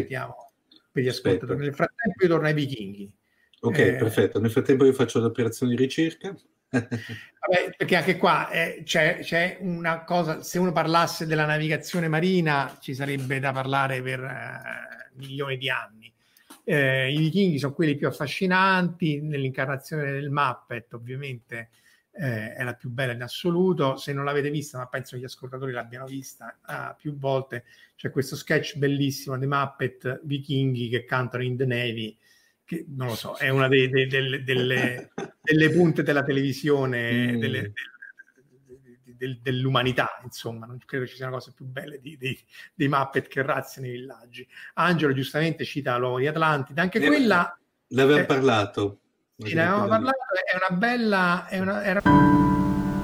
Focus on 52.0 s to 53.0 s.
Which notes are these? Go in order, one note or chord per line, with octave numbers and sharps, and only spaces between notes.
C2 F#2 D3 D4 B5 G6